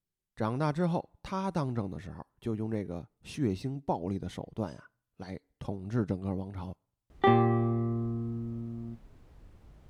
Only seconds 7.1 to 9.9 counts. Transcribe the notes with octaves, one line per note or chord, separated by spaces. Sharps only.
A#2 G4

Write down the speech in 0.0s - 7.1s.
长大之后，他当政的时候，就用这个血腥暴力的手段呀。来统治整个王朝，